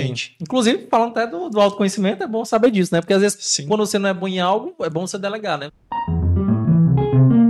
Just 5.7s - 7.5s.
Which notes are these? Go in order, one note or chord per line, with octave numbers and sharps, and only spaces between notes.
A#5
E2
F2
G3
A2
E3
C2
G#4
C3
A#3